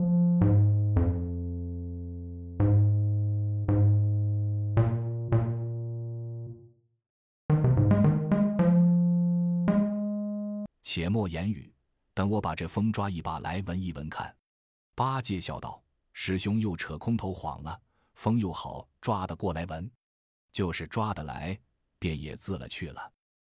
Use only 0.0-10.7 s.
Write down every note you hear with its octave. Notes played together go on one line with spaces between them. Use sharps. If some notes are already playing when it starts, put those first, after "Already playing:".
Already playing: F3
G#2
F2
G#2
G#2
A#2
A#2
D#3
C3
G#2
G#3
D#3
G#3
F3
G#3